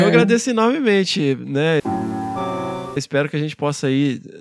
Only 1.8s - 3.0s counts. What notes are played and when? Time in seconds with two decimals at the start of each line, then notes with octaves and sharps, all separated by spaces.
1.85 F#2 A2
2.36 C3 F#3 D6